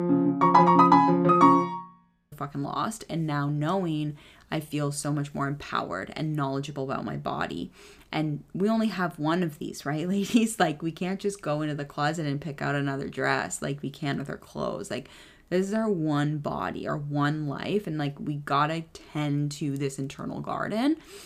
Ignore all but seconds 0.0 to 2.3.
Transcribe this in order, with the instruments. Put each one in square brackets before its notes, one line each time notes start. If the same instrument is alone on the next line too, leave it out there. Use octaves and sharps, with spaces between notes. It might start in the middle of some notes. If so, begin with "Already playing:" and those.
Already playing: [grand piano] F3
C#3
C#3
F3 A#5 C#6
G#5 B5
F3
A#5 C#6
C#3 B5 D#6
C#3 G#5 B5
F3
F3 D#6
C#3 A#5 C#6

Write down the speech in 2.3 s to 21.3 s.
fucking lost. And now knowing I feel so much more empowered and knowledgeable about my body. And we only have one of these, right, ladies? Like, we can't just go into the closet and pick out another dress like we can with our clothes. Like, this is our one body, our one life. And like, we gotta tend to this internal garden